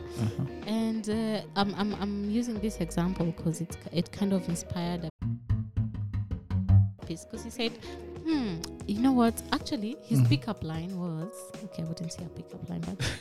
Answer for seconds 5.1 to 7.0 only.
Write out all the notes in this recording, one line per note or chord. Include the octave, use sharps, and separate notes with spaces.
A#2
A2
A2
G#2
G#2
F2
F#2
G2